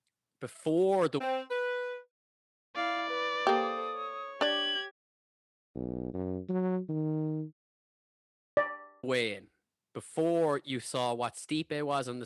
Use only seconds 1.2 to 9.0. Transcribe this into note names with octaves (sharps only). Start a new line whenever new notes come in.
C4
B4
E4 D5 F5
B4
A#3 G4 A4 C5 D#6
C#5
D4 G4 D5 G#6 F#7
B1
F#2
F#3
D#3
D5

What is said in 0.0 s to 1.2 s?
before the